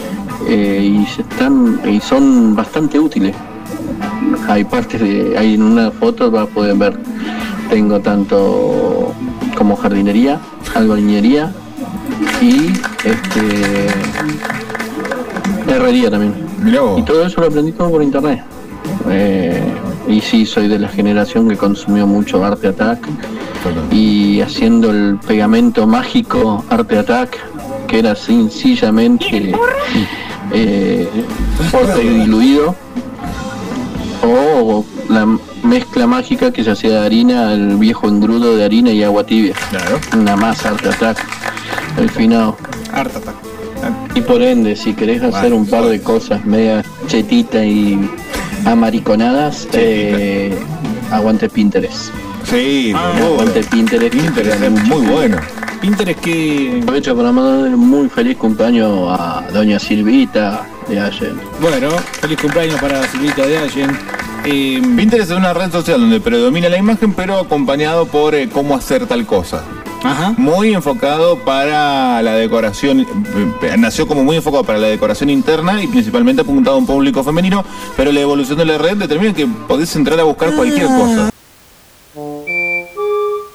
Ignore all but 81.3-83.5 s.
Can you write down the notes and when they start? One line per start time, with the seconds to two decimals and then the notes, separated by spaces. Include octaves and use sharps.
82.16 D3
82.47 F3 D7
82.97 G#4 D6